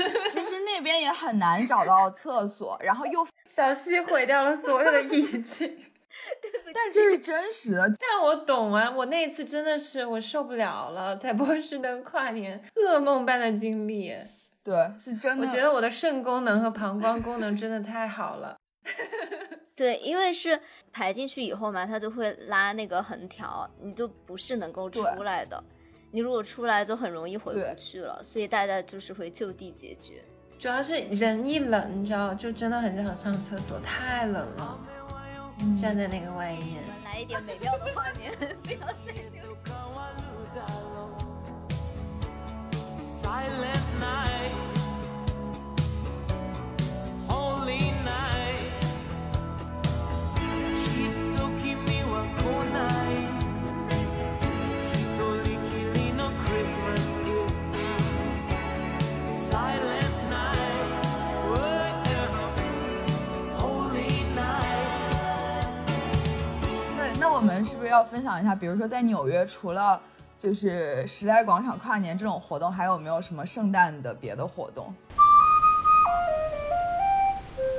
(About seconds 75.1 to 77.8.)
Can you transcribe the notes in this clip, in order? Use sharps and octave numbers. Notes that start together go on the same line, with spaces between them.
D6
D#6
D#6
D#6
F5
D#5
D#5
D5
F5
G5
C5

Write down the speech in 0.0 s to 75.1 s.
其实那边也很难找到厕所，然后又 小溪毁掉了所有的意境。但这是真实的，但我懂啊，我那次真的是我受不了了，在波士顿跨年，噩梦般的经历。对，是真的。我觉得我的肾功能和膀胱功能真的太好了。对，因为是排进去以后嘛，它就会拉那个横条，你就不是能够出来的。你如果出来，就很容易回不去了，所以大家就是会就地解决。主要是人一冷，你知道，就真的很想上厕所，太冷了，站在那个外面。我们来一点美妙的画面，不要再纠结。我们是不是要分享一下？比如说在纽约，除了就是时代广场跨年这种活动，还有没有什么圣诞的别的活动？